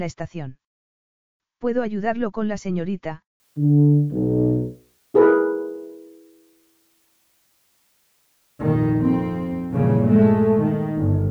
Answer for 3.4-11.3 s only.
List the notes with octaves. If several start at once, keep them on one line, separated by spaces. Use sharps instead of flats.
D3
B1
E4 G#4 A#4 B4
F1 A#1 D#3
F2 C4
A#1 G2 A#2 C#3 E3
G#3 A3
D#3
G1